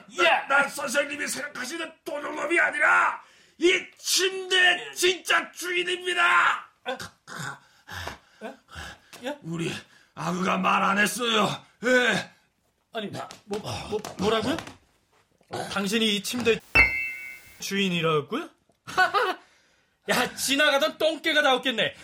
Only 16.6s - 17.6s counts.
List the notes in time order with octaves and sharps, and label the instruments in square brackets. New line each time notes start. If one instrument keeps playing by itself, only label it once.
[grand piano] C7 C#7 E7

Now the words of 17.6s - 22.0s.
주인이라고요? 야, 지나가던 똥개가 나왔겠네.